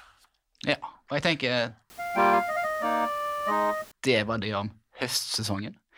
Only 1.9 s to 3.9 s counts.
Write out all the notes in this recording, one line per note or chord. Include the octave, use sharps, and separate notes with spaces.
F5
G3 A#3 F4 G5
F5
D#5
F5
D#5
A#3 D#4 D5
G#3 D#4 D#5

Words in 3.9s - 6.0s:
det var det om høstsesongen.